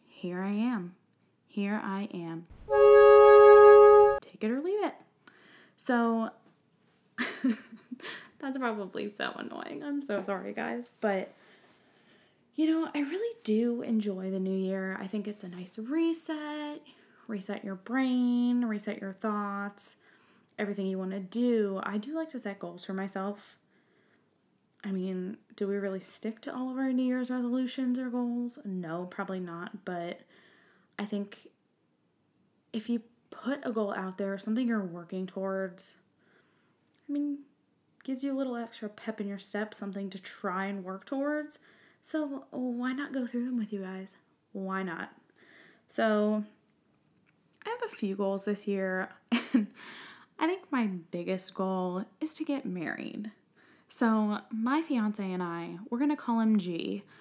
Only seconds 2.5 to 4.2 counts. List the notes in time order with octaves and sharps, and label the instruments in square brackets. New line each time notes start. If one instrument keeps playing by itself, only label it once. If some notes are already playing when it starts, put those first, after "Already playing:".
[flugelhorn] G#4 [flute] C#5